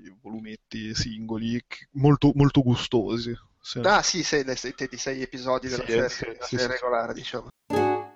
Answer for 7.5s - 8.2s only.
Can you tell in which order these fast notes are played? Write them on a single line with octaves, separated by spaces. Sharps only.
D4 G#4 F#4